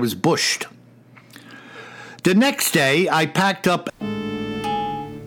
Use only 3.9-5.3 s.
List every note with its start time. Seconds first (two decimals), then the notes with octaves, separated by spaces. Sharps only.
4.01 G#1 A2 D3 G#3 A4
4.64 G#4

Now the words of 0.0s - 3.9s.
was bushed. The next day, I packed up